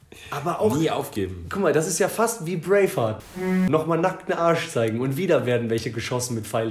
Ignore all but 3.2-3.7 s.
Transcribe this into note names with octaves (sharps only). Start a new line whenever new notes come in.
F#3